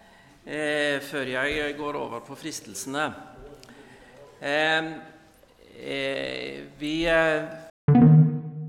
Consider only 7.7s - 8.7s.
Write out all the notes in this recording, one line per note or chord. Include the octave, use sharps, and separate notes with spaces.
D3
B3
D#3